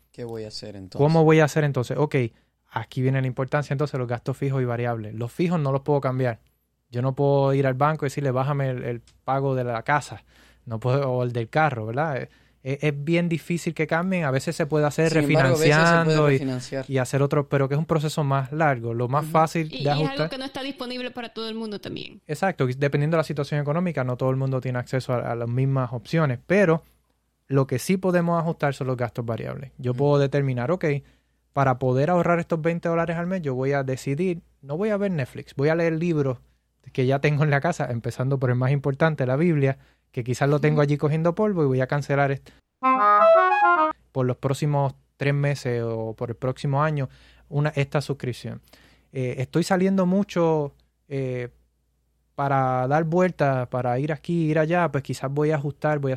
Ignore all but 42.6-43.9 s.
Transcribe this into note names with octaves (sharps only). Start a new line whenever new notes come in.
C4
G#3
E5
F#4
G#5
F4
D#4